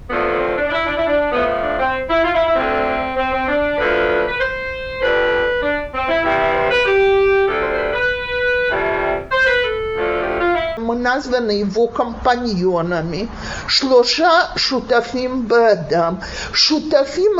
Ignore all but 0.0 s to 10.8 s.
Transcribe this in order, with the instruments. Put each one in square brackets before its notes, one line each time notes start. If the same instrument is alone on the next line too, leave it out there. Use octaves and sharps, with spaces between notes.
[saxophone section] E2 D3 F3 A3 B3
B3
C4
D4
D4
E4
D4
E4
D4
A2 F3 A3 B3
B3
D4
C4
E4
F4
E4
E4
D2 D3 A3 C4
C4
C4
D4
D2 D3 F3 A3 B4
B4
C5
F2 D3 G3 B4
D4
C4
E4
E2 C3 E3 G3 E4
E4
C5
B4
G4
D2 D3 G3 A4
C5
C5
B4
B4
F2 C3 E3 G3
C5
B4
A4
D2 D3 F3 A3
G4
F4
E4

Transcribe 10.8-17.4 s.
мы названы его компаньонами. Шлоша шутафим бадам. Шутафим